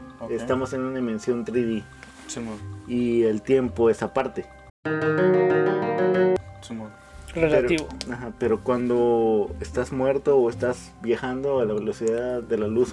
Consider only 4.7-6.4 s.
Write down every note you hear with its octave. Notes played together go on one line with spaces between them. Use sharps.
D#3
D#3
F#3
A#3
D#3
G3
A#3
F#3
F#3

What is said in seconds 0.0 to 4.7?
Estamos en una dimensión 3D Sí, ¿no? y el tiempo es aparte.